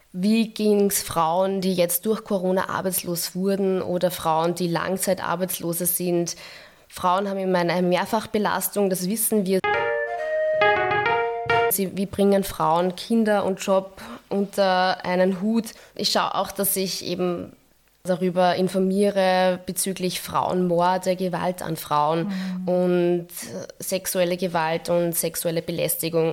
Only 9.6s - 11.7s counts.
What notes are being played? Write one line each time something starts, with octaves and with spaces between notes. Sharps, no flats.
G#4
A#4 D5
F5
D#5
G#4
F#4
G#4
A#4 F5
A#4 F5